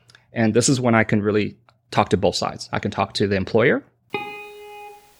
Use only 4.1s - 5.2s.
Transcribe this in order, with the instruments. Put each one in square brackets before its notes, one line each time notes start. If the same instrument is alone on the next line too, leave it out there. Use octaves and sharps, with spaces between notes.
[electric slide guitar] G#4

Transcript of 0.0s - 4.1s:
And this is when I can really talk to both sides. I can talk to the employer